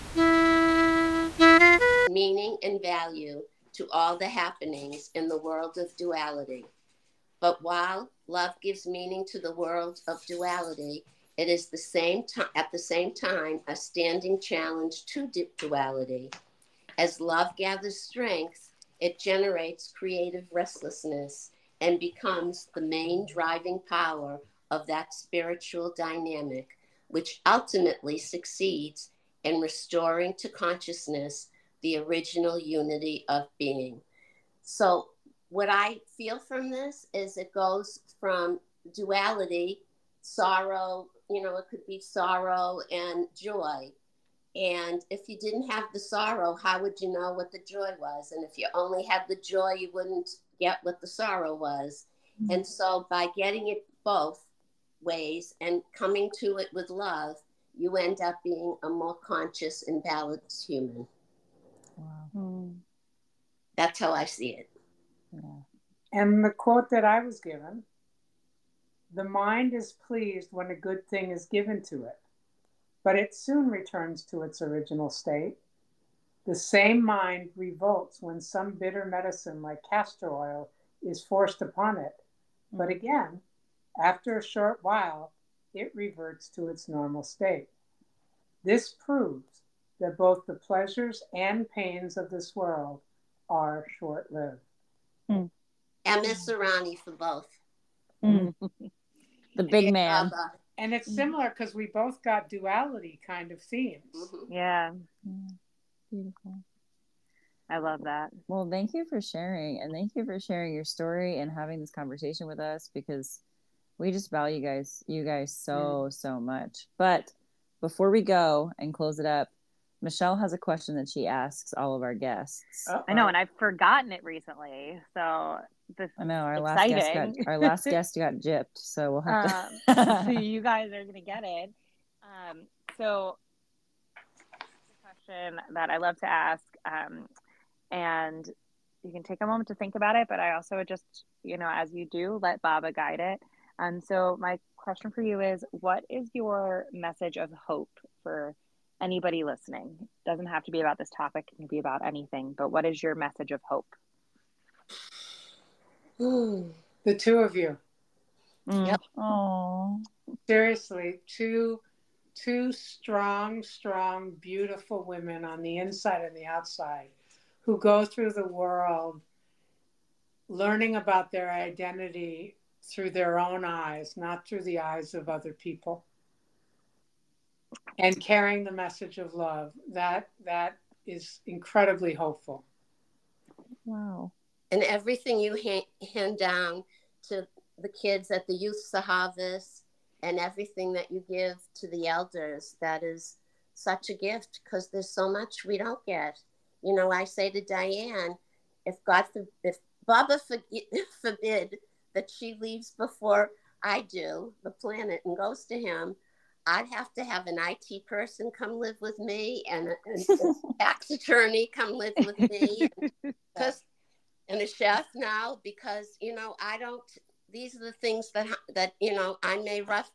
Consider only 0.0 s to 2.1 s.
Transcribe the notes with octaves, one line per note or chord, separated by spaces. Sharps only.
E4
E4
F4
B4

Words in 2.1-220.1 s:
meaning and value to all the happenings in the world of duality. But while love gives meaning to the world of duality, it is the same time at the same time a standing challenge to du- duality. As love gathers strength, it generates creative restlessness and becomes the main driving power of that spiritual dynamic, which ultimately succeeds in restoring to consciousness the original unity of being. So, what I feel from this is it goes from duality, sorrow, you know, it could be sorrow and joy. And if you didn't have the sorrow, how would you know what the joy was? And if you only had the joy, you wouldn't get what the sorrow was. And so, by getting it both ways and coming to it with love, you end up being a more conscious and balanced human. Wow. Mm. That's how I see it. Yeah. And the quote that I was given the mind is pleased when a good thing is given to it, but it soon returns to its original state. The same mind revolts when some bitter medicine like castor oil is forced upon it, but again, after a short while, it reverts to its normal state. This proves that both the pleasures and pains of this world are short lived. MS Irani for both. Mm. the big man. Baba. And it's similar because we both got duality kind of themes. Mhm. Yeah, Yeah. Beautiful. I love that. Well, thank you for sharing, and thank you for sharing your story and having this conversation with us because we just value guys, you guys so so much. But before we go and close it up, Michelle has a question that she asks all of our guests. Uh-oh. I know, and I've forgotten it recently. So this I know our last guest got our last guest got gypped, so we'll have um, to. so you guys are gonna get it. Um, so question that I love to ask, um, and you can take a moment to think about it. But I also would just, you know, as you do, let Baba guide it. And so my question for you is, what is your message of hope for anybody listening? It doesn't have to be about this topic; it can be about anything. But what is your message of hope? Hmm. The two of you. Yep. Oh, Seriously, two two strong, strong, beautiful women on the inside and the outside who go through the world learning about their identity through their own eyes, not through the eyes of other people. And carrying the message of love. That that is incredibly hopeful. wow. And everything you ha- hand down to the kids at the youth sahavas and everything that you give to the elders, that is such a gift because there's so much we don't get. You know, I say to Dyan, if God, for, if Baba for, forbid that she leaves before I do the planet and goes to him, I'd have to have an IT person come live with me and a, a tax attorney come live with me. Because and a chef now because you know I don't. These are the things that that you know I may rough